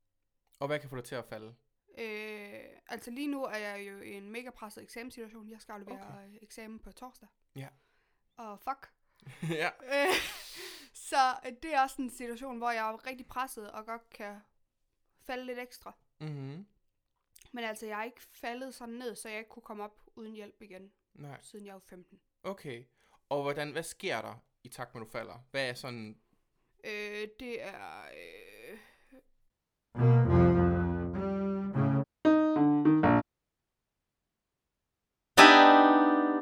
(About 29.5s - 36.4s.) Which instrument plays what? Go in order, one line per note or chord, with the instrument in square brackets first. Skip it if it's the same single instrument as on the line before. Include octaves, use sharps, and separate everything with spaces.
[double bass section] B2 A#3
C2 F2 F3
F2
G3
A2 C#3
[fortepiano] D#4
D3
D#3
A#1
[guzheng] B3 D4 D#4 G4 E5 G#5